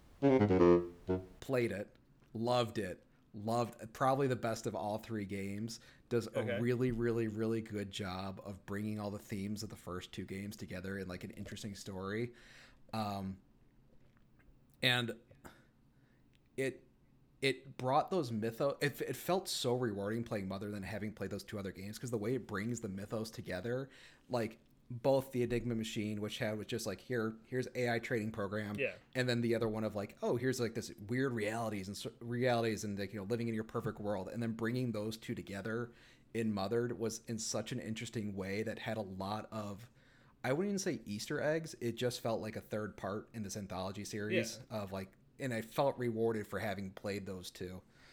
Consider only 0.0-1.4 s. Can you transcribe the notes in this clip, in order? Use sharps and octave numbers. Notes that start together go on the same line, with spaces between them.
C#3
C3
G#2
F#2
F2
F#2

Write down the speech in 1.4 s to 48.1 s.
played it, loved it, loved probably the best of all three games. Does Okay. a really, really, really good job of bringing all the themes of the first two games together in like an interesting story. Um, and it it brought those mythos it, it felt so rewarding playing mother than having played those two other games because the way it brings the mythos together like both the enigma machine which had was just like here here's ai training program Yeah. and then the other one of like oh here's like this weird realities and realities and like you know living in your perfect world and then bringing those two together in mothered was in such an interesting way that had a lot of I wouldn't even say Easter eggs. It just felt like a third part in this anthology series of like, and I felt rewarded for having played those two.